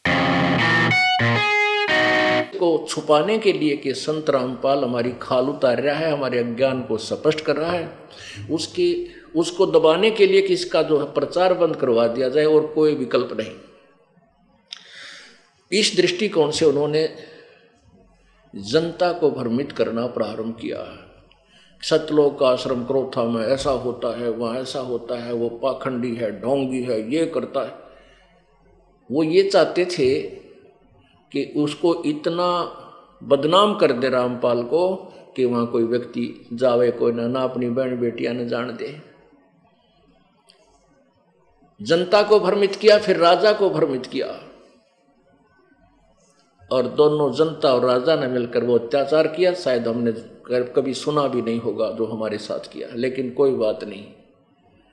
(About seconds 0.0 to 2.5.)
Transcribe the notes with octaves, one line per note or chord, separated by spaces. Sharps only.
F2 C#3
A#2 E3
F#5
A#2
G#4
D#4 F#4